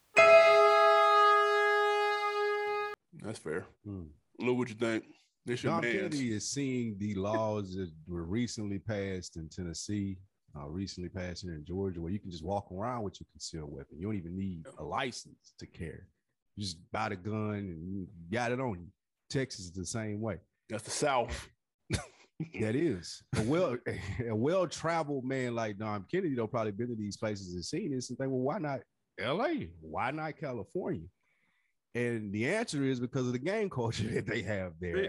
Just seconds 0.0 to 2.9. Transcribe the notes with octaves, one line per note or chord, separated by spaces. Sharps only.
G#4 E5 C7 D#7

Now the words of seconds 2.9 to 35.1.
That's fair. Hmm. Lou, what you think? Dom. Kennedy is seeing the laws that were recently passed in Tennessee, uh, recently passed here in Georgia, where you can just walk around with your concealed weapon. You don't even need a license to carry. You just buy the gun and you got it on you. Texas is the same way. That's the South. That is a well a well traveled man like Dom Kennedy. Though probably been to these places and seen this and think, well, why not L.A.? Why not California? And the answer is because of the gang culture that they have there.